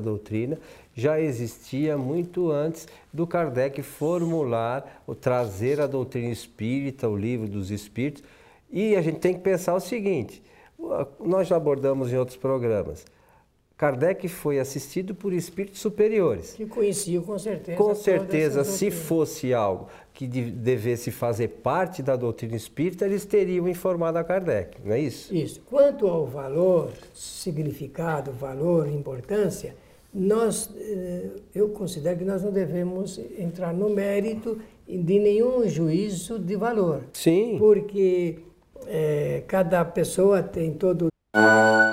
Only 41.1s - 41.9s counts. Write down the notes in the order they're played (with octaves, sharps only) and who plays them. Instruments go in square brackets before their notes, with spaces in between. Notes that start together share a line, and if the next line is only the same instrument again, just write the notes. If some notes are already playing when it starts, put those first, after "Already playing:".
[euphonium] A2 [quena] F#6